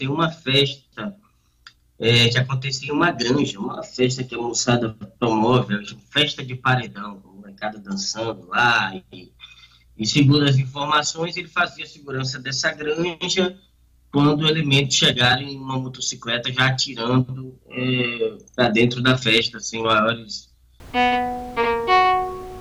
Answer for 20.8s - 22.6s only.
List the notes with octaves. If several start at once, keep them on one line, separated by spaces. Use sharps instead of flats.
B3
A#3
F#4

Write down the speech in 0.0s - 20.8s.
em uma festa é, que acontecia em uma granja, uma festa que a moçada promove, festa de paredão, com o mercado dançando lá. E, e segundo as informações, ele fazia segurança dessa granja quando elementos chegarem em uma motocicleta já atirando é, para dentro da festa, sem maiores